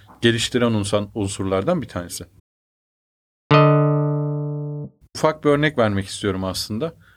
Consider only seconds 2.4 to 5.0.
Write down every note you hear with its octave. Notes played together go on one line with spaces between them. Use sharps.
D3 D#5